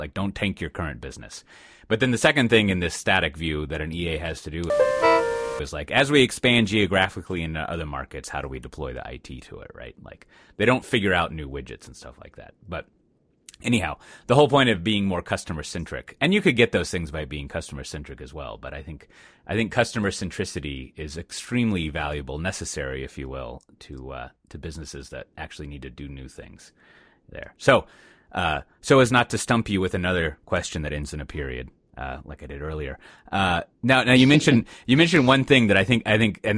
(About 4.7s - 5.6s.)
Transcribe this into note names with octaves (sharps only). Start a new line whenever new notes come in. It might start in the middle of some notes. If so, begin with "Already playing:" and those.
Already playing: D5
C5
E4 A#4